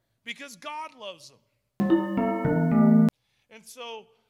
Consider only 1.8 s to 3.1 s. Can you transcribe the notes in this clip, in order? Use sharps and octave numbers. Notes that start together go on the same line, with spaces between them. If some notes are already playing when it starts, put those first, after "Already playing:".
Already playing: G3
E4
B3
E3
A3